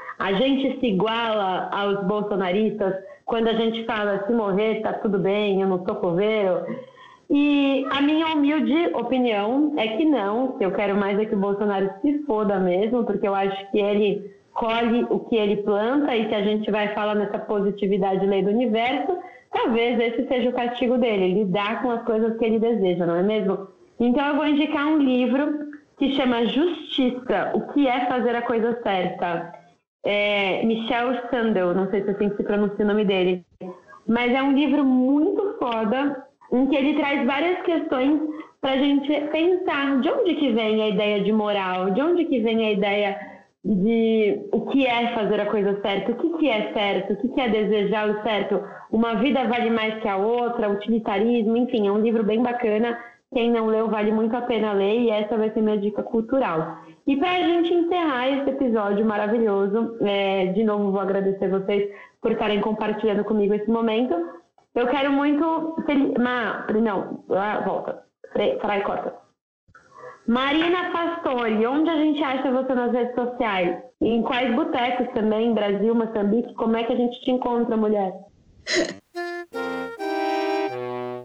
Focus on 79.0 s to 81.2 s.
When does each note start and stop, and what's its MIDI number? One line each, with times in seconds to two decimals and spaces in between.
79.15 79.40 65
79.53 79.83 41
79.53 79.83 60
79.53 79.97 70
79.98 80.67 63
79.98 80.67 64
79.98 80.67 67
79.98 80.74 79
80.69 81.19 47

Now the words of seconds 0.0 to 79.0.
A gente se iguala aos bolsonaristas quando a gente fala se morrer tá tudo bem, eu não sou coveiro. E a minha humilde opinião é que não, que eu quero mais é que o Bolsonaro se foda mesmo, porque eu acho que ele colhe o que ele planta e se a gente vai falar nessa positividade lei do universo, talvez esse seja o castigo dele, lidar com as coisas que ele deseja, não é mesmo? Então eu vou indicar um livro que chama Justiça, o que é fazer a coisa certa. É Michel Sandel, não sei se assim se pronuncia o nome dele, mas é um livro muito foda em que ele traz várias questões para a gente pensar de onde que vem a ideia de moral, de onde que vem a ideia de o que é fazer a coisa certa, o que, que é certo, o que, que é desejar o certo, uma vida vale mais que a outra, utilitarismo, enfim, é um livro bem bacana. Quem não leu vale muito a pena ler e essa vai ser minha dica cultural. E para a gente encerrar esse episódio maravilhoso, é, de novo vou agradecer vocês por estarem compartilhando comigo esse momento. Eu quero muito. Ma... Não, volta. Frai corta. Marina Pastore, onde a gente acha você nas redes sociais? E em quais botecos também, Brasil, Moçambique? Como é que a gente te encontra, mulher?